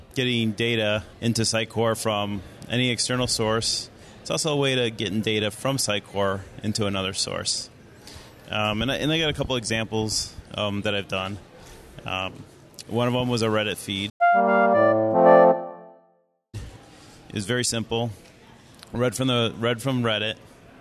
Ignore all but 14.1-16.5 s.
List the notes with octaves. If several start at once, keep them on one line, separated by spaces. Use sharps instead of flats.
F5
G3 A#3
F5
A2 D5
F3 A3 C4
D5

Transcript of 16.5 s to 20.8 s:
It was very simple. Read from the read from Reddit,